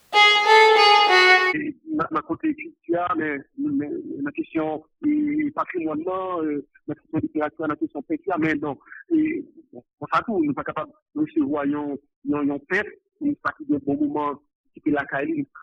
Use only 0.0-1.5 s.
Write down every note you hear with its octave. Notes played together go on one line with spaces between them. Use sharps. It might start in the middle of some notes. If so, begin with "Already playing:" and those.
G#4
A4
G#4
F#4